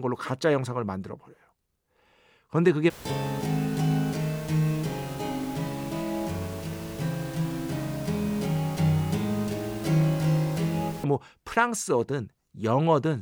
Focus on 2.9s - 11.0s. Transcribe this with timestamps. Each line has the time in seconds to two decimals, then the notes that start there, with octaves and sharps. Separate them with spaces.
3.05 C#3 G#3 C4 D#4 A4
3.41 D#3 G#3 C4 F#4 A4
3.77 D#3 G#3 C4 F#4 A4
4.13 D#3 A3 D#4 A4
4.48 D#3 A3 D#4 A4
4.83 C#3 F#3 C4 D#4 G#4
5.19 C#3 F#3 C4 D#4 G#4
5.55 C#3 E3 G#3 C#4 E4
5.91 C#3 E3 G#3 C#4 E4
6.27 F#2 E3 A3
6.62 F#2 E3 A3
6.99 C#3 E3 C4
7.33 C#3 E3 C4
7.69 E2 C#3 G#3 D#4
8.05 E2 C#3 G#3 D#4
8.41 F#2 D#3 F#3 C#4 G#4
8.77 F#2 D#3 F#3 C#4 G#4
9.12 A2 G#3 D#4
9.48 A2 G#3 D#4
9.84 D#3 F#3 C#4 E4 C5
10.20 D#3 F#3 C#4 E4 C5
10.56 F#2 E3 G#3 C#4 G#4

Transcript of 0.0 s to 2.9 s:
걸로 가짜 영상을 만들어 버려요. 그런데 그게